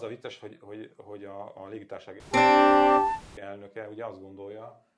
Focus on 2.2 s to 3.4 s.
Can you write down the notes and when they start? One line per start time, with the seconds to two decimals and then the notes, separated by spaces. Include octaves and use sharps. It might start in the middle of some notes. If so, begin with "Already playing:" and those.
2.34 C4 D4 G4 A5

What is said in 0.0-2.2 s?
a vicces, hogy, hogy, hogy a, a légitársaság